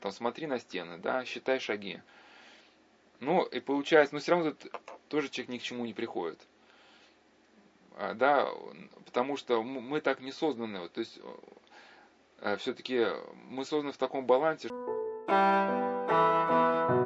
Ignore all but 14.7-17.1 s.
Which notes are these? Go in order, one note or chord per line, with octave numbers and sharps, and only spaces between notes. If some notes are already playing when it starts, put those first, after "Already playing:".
Already playing: B3
A4
G3 E4
B3
E3 A4
E3 B3
B2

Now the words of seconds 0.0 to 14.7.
там, смотри на стены, да, считай шаги. Ну, и получается, но все равно тут тоже человек ни к чему не приходит. А, да, потому что мы так не созданы. То есть, э, все-таки мы созданы в таком балансе,